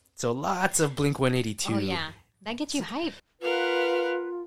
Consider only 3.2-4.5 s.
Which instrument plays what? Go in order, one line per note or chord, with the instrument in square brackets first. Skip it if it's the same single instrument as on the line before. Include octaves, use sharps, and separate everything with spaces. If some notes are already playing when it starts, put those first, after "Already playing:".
[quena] F4 [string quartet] A#4 F5 F#5 [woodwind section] B4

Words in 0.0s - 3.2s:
So lots of Blink One Eighty Two. Oh yeah, that gets you hype.